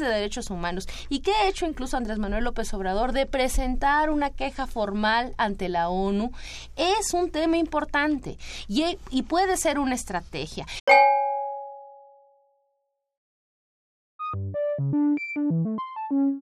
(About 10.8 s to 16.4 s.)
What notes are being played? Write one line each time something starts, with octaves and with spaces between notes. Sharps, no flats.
C#5 G5 G#5
D#6
G2
D5
C#3
D4
D7
D4
E3
A3
C6
A5
C#4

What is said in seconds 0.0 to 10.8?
de derechos humanos y que ha hecho incluso Andrés Manuel López Obrador de presentar una queja formal ante la ONU, es un tema importante y, y puede ser una estrategia.